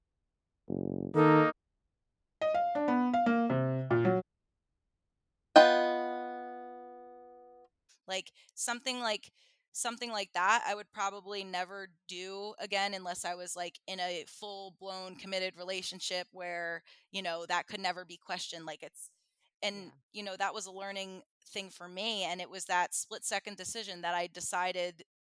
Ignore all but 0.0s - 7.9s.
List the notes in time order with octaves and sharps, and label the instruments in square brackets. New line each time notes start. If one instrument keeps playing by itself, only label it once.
[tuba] F#1
[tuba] D#3 [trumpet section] A#3 D#4 [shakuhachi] A4
[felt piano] D#5
F5
D4
B3
F5
A#3
C3
A#2
F#3
[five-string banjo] B3 F4 D#5 G5